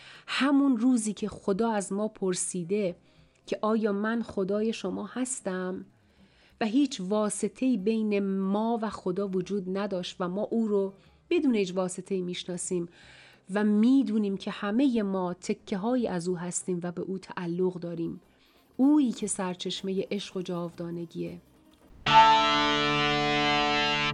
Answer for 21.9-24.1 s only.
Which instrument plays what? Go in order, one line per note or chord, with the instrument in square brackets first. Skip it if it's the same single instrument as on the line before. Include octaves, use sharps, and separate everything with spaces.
[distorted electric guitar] D3 [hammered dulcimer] A3 A4